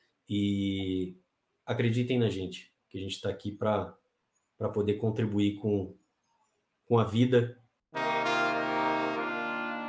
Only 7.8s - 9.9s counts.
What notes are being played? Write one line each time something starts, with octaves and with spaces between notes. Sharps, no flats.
C3 D#3 A#3 D#4
F4
D#4
D#3 A#3 D4 F4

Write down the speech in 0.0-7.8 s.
E acreditem na gente, que a gente está aqui para poder contribuir com, com a vida